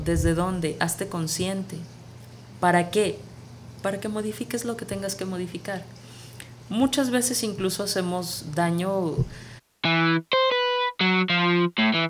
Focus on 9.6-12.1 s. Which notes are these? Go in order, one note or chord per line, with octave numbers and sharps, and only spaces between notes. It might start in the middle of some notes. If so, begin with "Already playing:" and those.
E3
C5
B4
F#3
F3
A2
E3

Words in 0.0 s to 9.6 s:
¿Desde dónde? Hazte consciente. ¿Para qué? Para que modifiques lo que tengas que modificar. Muchas veces incluso hacemos daño